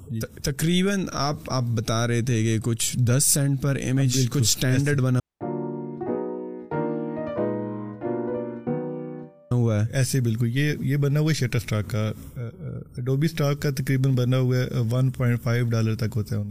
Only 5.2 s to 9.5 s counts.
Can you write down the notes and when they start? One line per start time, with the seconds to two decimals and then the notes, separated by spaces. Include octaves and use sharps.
5.41 D3 F#3 A#3 D4 F4
6.01 F#4
6.06 F#3 B3 D#4 G#4
6.71 D#3 A#3 D4 F4 A#4
7.17 D#5
7.27 D5
7.36 A#2 G#3 D#4 B4
8.01 B2 A#3 D4 F4
8.27 B4
8.34 D5
8.67 D#3 F#3 B3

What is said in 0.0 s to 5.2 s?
تقریباً آپ آپ بتا رہے تھے کہ کچھ دس سینٹ پر امیج کچھ اسٹینڈرڈ بنا